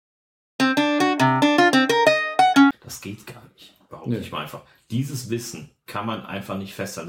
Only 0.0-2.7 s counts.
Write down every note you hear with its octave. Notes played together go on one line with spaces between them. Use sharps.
C4
D4
F#4
C3
D4
F4
C4
A#4
D#5
F#5
C#4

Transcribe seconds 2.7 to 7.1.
Das geht gar nicht. Behaupte Nee. ich mal einfach. Dieses Wissen kann man einfach nicht festhalten.